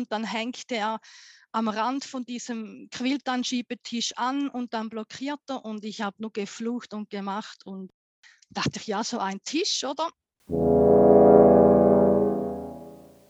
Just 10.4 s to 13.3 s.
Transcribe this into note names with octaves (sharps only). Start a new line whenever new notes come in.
E2 C#3 G3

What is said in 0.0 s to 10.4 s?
und dann hängt der am Rand von diesem Quiltanschiebetisch an und dann blockiert er und ich habe nur geflucht und gemacht und dachte ich, ja, so ein Tisch, oder?